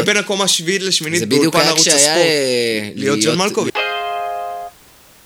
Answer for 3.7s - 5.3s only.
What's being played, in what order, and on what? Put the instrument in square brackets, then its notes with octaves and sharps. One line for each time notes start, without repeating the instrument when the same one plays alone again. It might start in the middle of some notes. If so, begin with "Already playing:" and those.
[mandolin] G#4 C5 D#5 F5